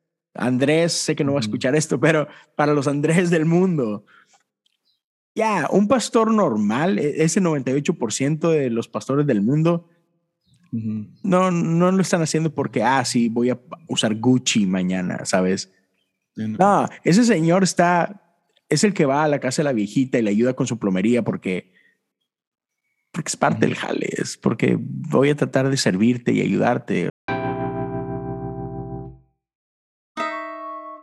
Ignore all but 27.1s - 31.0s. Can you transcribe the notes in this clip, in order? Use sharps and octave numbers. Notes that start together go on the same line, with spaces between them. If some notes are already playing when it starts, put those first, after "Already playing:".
A#1 C3 E4 G5
D#4 E5 D#6
C#6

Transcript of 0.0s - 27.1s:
Andrés, sé que no va a escuchar esto, pero para los Andrés del mundo, ya, un pastor normal, e, ese 98% de los pastores del mundo, no, no lo están haciendo porque, ah, sí, voy a usar Gucci mañana, ¿sabes? no, ese señor está, es el que va a la casa de la viejita y le ayuda con su plomería porque porque es parte del jale, es porque voy a tratar de servirte y ayudarte.